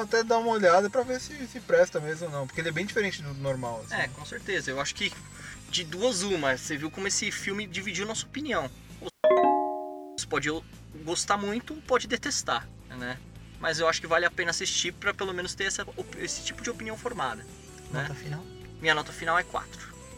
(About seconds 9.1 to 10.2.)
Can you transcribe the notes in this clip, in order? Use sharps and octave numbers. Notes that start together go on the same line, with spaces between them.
D#5
F#4
F5
D4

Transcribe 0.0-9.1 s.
até dar uma olhada pra ver se, se presta mesmo ou não. Porque ele é bem diferente do normal. Assim. É, com certeza. Eu acho que de duas uma, você viu como esse filme dividiu nossa opinião. Ou